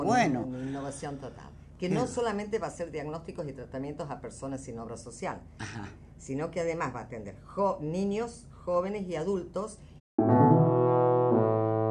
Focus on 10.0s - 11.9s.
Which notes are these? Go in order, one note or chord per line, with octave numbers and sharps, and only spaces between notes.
A2
B2
D3
B2 E3
A2